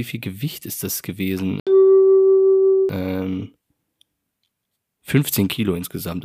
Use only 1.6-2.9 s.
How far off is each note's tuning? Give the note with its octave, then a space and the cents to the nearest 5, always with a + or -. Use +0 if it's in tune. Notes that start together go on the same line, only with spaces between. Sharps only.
G4 -35